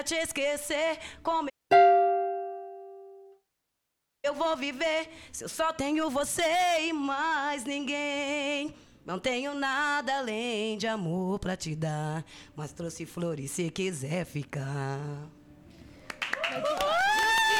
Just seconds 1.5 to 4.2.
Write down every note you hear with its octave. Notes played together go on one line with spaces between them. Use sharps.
G4 F5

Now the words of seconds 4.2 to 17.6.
eu vou viver? Se eu só tenho você e mais ninguém. Não tenho nada além de amor pra te dar, mas trouxe flores se quiser ficar.